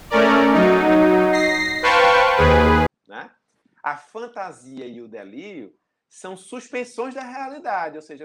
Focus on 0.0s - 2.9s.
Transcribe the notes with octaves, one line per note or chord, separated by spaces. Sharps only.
A3 C#4 A#4 D5
F#3 D#4
A#6 C7
B4 C5 F5 G5 A5 C#6
D#2 G#4 B4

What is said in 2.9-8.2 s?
Né? A fantasia e o delírio são suspensões da realidade, ou seja,